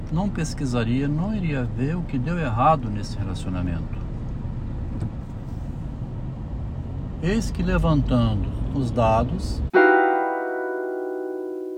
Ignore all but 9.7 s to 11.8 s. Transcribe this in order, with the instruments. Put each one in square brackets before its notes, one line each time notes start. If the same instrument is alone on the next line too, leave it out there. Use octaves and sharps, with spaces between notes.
[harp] D#4 E4 F#4 G4 B4 F5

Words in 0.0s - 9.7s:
não pesquisaria, não iria ver o que deu errado nesse relacionamento. Eis que levantando os dados,